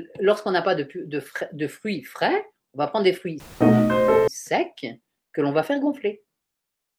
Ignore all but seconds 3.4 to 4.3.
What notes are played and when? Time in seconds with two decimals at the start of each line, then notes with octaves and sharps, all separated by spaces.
3.61 B2 A3 D#4 F#4 D#5
3.90 C5
4.08 A4